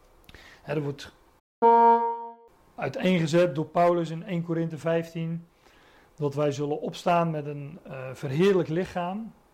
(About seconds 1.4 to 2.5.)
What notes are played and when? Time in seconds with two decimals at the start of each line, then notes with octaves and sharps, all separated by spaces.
1.62 A#3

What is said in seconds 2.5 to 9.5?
uiteengezet door Paulus in 1 Korinthe 15 dat wij zullen opstaan met een uh, verheerlijk lichaam.